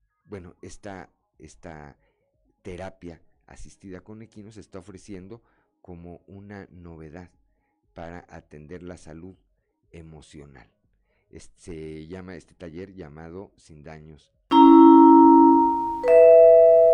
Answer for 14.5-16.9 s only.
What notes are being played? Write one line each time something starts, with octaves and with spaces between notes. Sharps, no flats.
C#4 E4 A#5
B4 E5